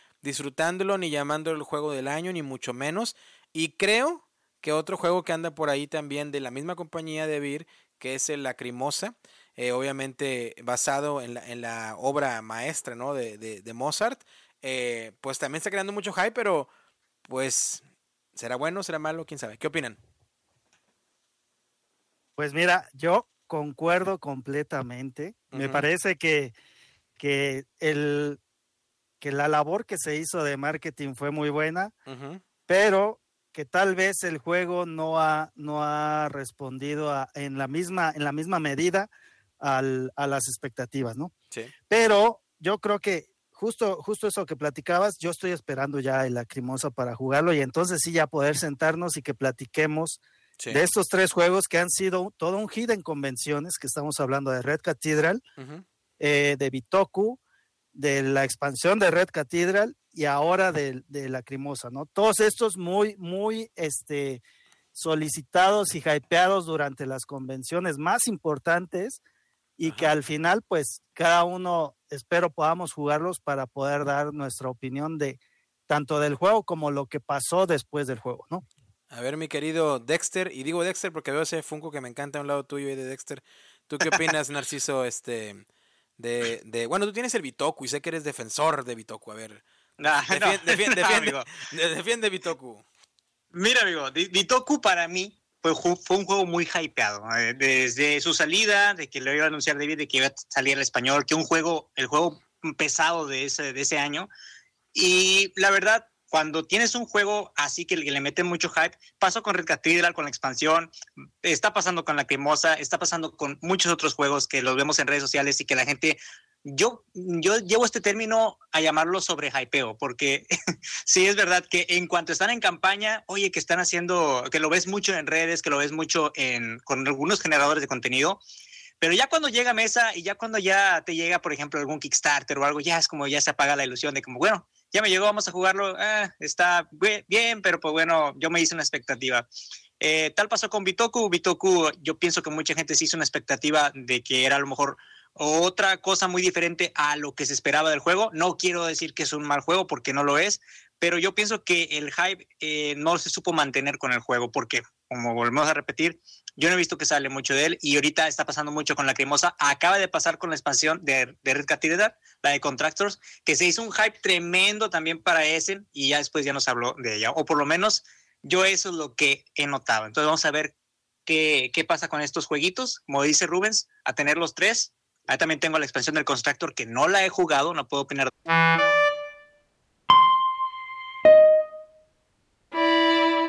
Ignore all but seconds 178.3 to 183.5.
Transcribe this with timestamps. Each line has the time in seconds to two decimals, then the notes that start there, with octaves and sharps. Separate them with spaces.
178.48 E3
178.78 D5
180.10 C6
181.25 D#5
182.74 E4 D5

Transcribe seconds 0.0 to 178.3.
disfrutándolo, ni llamándolo el juego del año, ni mucho menos, y creo que otro juego que anda por ahí también de la misma compañía de Vir, que es el Lacrimosa, eh, obviamente basado en la, en la, obra maestra, ¿no? De, de, de Mozart, eh, pues también está creando mucho hype, pero pues será bueno, será malo, quién sabe. ¿Qué opinan? Pues mira, yo concuerdo completamente. Uh -huh. Me parece que, que, el, que la labor que se hizo de marketing fue muy buena, uh -huh. pero que tal vez el juego no ha, no ha respondido a, en, la misma, en la misma medida al, a las expectativas, ¿no? Sí. Pero yo creo que justo, justo eso que platicabas, yo estoy esperando ya el lacrimosa para jugarlo y entonces sí ya poder sentarnos y que platiquemos sí. de estos tres juegos que han sido todo un hit en convenciones, que estamos hablando de Red Cathedral, uh -huh. eh, de Bitoku de la expansión de Red Cathedral y ahora de, de Lacrimosa, ¿no? Todos estos muy, muy, este, solicitados y hypeados durante las convenciones más importantes y que al final, pues, cada uno, espero podamos jugarlos para poder dar nuestra opinión de tanto del juego como lo que pasó después del juego, ¿no? A ver, mi querido Dexter, y digo Dexter porque veo ese Funko que me encanta a un lado tuyo y de Dexter. ¿Tú qué opinas, Narciso, este, de, de, bueno, tú tienes el Bitoku y sé que eres defensor de Bitoku, a ver. defiende, defiende, Bitoku. Mira, amigo, Bitoku para mí fue, fue, un juego muy hypeado. Eh, desde su salida, de que le iba a anunciar David de que iba a salir el español, que un juego, el juego pesado de ese, de ese año. Y la verdad, cuando tienes un juego así que le mete mucho hype, pasó con Red Cathedral, con la expansión, está pasando con la Cremosa, está pasando con muchos otros juegos que los vemos en redes sociales y que la gente yo, yo llevo este término a llamarlo sobre hypeo, porque sí es verdad que en cuanto están en campaña, oye, que están haciendo, que lo ves mucho en redes, que lo ves mucho en, con algunos generadores de contenido, pero ya cuando llega mesa y ya cuando ya te llega, por ejemplo, algún Kickstarter o algo, ya es como ya se apaga la ilusión de como, bueno, ya me llegó, vamos a jugarlo, ah, está bien, pero pues bueno, yo me hice una expectativa. Eh, tal pasó con Bitoku. Bitoku, yo pienso que mucha gente se hizo una expectativa de que era a lo mejor otra cosa muy diferente a lo que se esperaba del juego. No quiero decir que es un mal juego porque no lo es, pero yo pienso que el hype eh, no se supo mantener con el juego porque, como volvemos a repetir, yo no he visto que sale mucho de él y ahorita está pasando mucho con la cremosa. Acaba de pasar con la expansión de, Red Cathedral, la de Contractors, que se hizo un hype tremendo también para ese y ya después ya nos habló de ella. O por lo menos yo eso es lo que he notado. Entonces vamos a ver qué, qué pasa con estos jueguitos. Como dice Rubens, a tener los tres. Ahí también tengo la expansión del Constructor que no la he jugado, no puedo opinar